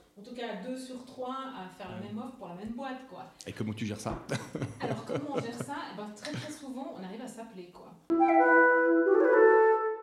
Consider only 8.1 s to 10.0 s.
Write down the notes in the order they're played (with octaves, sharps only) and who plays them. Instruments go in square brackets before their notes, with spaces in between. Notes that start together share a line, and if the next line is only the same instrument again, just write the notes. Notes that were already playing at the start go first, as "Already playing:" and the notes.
Already playing: [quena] E4
[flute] G5
E5
B4
[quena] E4
[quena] F#4 [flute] G4
[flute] A4
[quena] E4 [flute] C#5
[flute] B4
[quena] E4
[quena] F#4 [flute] A4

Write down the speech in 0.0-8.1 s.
en tout cas deux sur trois, à faire la Mm. même offre pour la même boîte, quoi. Et comment tu gères ça? Alors comment on gère ça? Eh ben, Très très souvent, on arrive à s'appeler quoi.